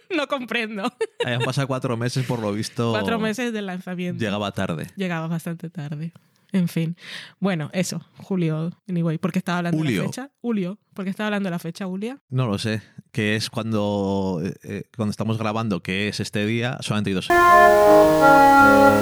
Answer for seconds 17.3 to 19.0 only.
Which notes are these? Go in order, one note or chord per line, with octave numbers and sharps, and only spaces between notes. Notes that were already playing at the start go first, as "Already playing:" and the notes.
Already playing: F4
G#3
D#3
C#4
G#2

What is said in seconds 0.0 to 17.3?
no comprendo. Hayan pasado cuatro meses, por lo visto. Cuatro meses de lanzamiento. Llegaba tarde. Llegaba bastante tarde. En fin. Bueno, eso. Julio, anyway. ¿Por qué estaba hablando de la fecha? Julio. ¿Por qué estaba hablando de la fecha, Julia? No lo sé. Que es cuando, eh, eh, cuando estamos grabando, que es este día, solamente hay dos